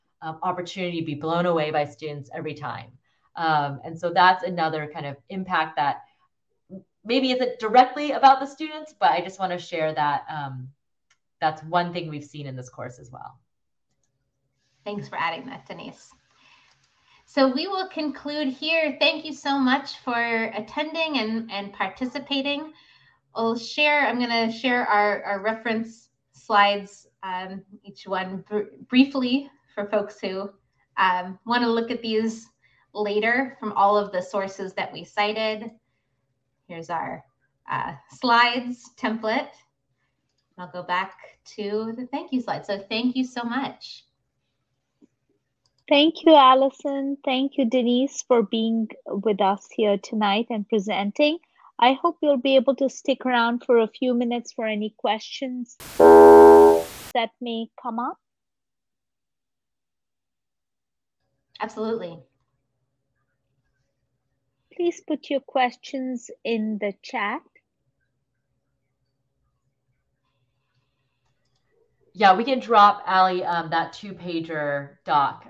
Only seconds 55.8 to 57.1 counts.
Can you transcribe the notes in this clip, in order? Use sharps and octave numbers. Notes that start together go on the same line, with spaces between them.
E2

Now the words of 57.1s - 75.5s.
that may come up. Absolutely. Please put your questions in the chat. Yeah, we can drop Ali um, that two pager doc.